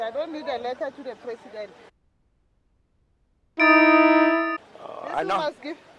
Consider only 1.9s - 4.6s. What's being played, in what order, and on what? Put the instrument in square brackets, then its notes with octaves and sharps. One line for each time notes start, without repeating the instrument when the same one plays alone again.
[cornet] D#4 [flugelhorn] E4 [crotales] D#6 A6 D7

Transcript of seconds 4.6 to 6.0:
Uh, This I know. must give.